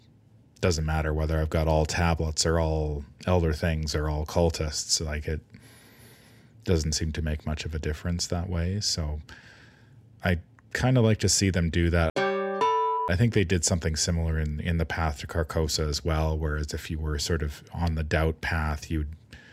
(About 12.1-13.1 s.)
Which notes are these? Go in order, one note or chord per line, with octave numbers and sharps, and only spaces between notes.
G3 G4 C#5
A4 B5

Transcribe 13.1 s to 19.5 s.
I think they did something similar in in the path to Carcosa as well, whereas if you were sort of on the doubt path, you'd